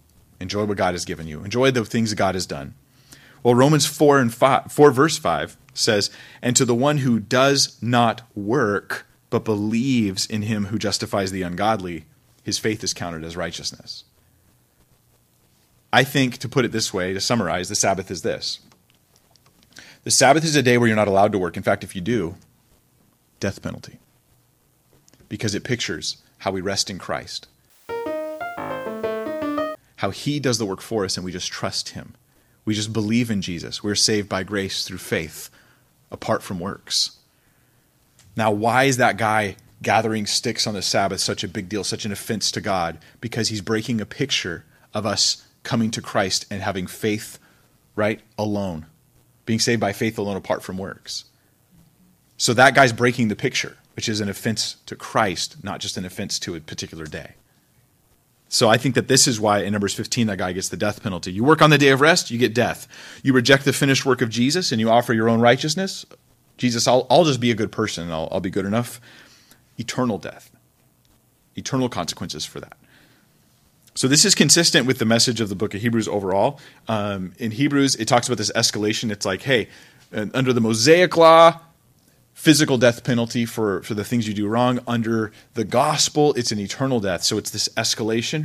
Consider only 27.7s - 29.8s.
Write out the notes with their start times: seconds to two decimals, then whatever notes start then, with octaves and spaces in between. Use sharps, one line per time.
27.89 A#4
28.06 D#4
28.41 F5
28.57 G#1
28.70 C5
28.86 A3
29.03 A3
29.26 D#4
29.42 D4
29.58 D#5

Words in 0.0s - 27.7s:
Enjoy what God has given you. Enjoy the things that God has done. Well, Romans 4 and 5, 4 verse 5 says, "And to the one who does not work but believes in him who justifies the ungodly, his faith is counted as righteousness." I think to put it this way, to summarize, the Sabbath is this. The Sabbath is a day where you're not allowed to work. In fact, if you do, death penalty. Because it pictures how we rest in Christ